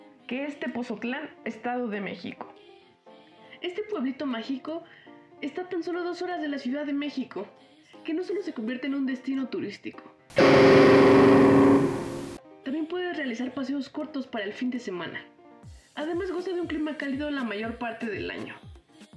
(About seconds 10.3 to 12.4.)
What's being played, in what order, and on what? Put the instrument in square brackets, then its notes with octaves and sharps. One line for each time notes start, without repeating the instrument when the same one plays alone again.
[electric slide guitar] C#4 F4 G4 G#4 C5 C#5